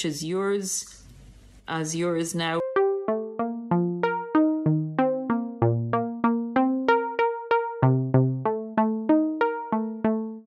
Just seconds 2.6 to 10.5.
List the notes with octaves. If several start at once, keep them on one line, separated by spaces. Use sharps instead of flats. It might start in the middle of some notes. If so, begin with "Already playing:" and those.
Already playing: C5
G4
A3
A#3
F3
A#4
D#4
D#3
C4
A#3
A#2
A#3
A#3
C4
A#4
A#4
A#4
C3
C3
A3
A3
D#4
A#4
A3
A3